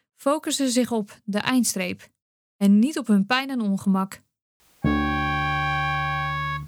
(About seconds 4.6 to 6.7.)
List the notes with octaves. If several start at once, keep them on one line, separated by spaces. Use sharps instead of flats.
D2 D3 C#5 G5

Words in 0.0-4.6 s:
focussen zich op de eindstreep en niet op hun pijn en ongemak.